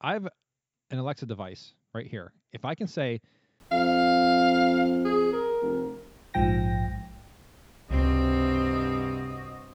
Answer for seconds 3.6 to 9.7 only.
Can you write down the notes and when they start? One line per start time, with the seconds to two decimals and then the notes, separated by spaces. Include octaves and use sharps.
3.72 F2 F5
5.05 G#4
5.33 A#4
5.62 F1
6.34 A#1 G#2 F3 G5 A#6
7.90 C#2 G2 C3 C4 F#4 C#5 D#5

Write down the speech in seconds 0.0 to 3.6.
I have an Alexa device right here. If I can say,